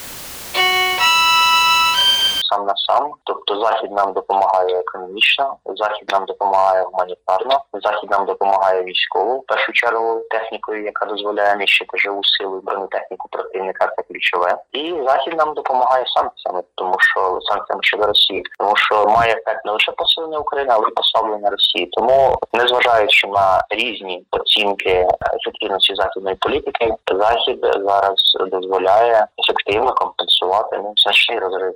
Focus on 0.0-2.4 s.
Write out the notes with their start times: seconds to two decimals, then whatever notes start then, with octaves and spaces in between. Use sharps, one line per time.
0.55 F#4
1.00 B5 E6
1.96 G6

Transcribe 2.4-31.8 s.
сам на сам. Тобто захід нам допомагає економічно, захід нам допомагає гуманітарно, захід нам допомагає військово в першу чергу технікою, яка дозволяє нищити живу силу і бронетехніку противника. Це ключове, і захід нам допомагає санкціями, тому що санкціями щодо Росії, тому що має ефект не лише посилення України, але й послаблення Росії. Тому, незважаючи на різні оцінки ефективності західної політики, захід зараз дозволяє ефективно компенсувати ну, значний розрив